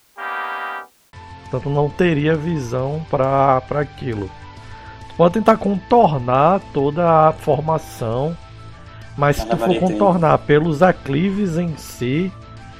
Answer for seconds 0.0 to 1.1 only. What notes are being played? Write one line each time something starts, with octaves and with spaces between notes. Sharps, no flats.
G3 A#3 B3 C#4 D#4 G4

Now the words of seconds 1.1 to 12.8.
Portanto, não teria visão para para aquilo. Tu pode tentar contornar toda a formação, mas se tu for contornar pelos aclives em si,